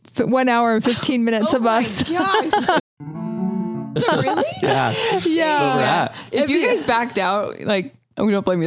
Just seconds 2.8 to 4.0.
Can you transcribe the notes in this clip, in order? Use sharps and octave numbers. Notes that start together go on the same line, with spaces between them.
D3
D#3
E3 A3
F3
F#3
F#3
F3
C#3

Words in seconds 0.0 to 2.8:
f- One hour and fifteen minutes Oh of my us. gosh,